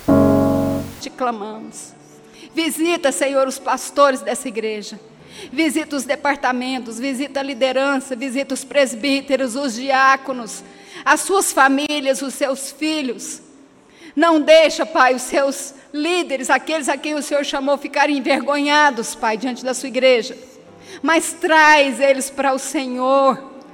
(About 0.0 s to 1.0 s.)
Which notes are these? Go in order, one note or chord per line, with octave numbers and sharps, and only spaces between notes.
F#1 F#2 C#3 G#3 C#4